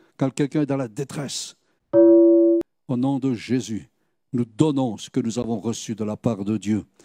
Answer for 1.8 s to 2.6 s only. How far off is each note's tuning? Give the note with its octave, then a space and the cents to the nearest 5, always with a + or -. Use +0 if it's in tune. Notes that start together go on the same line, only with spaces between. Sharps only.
E4 +45 C#5 +45